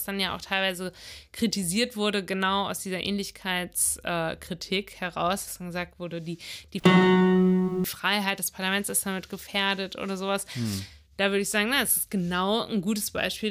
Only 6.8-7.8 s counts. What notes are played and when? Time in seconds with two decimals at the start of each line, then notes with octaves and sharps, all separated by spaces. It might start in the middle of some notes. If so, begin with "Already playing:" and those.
6.85 F#3